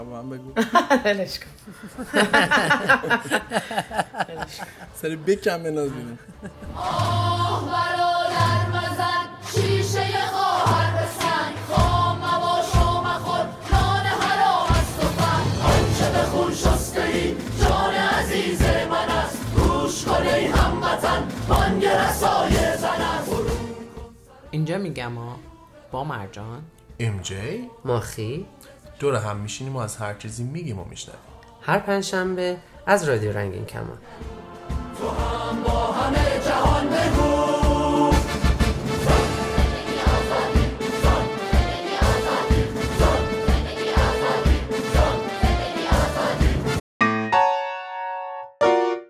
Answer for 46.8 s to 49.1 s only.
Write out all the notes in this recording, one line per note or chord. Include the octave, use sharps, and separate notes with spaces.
A2 D6 A#6 D#7
C#5 F#5 A5 A#5
F4 F#4 A#4 D5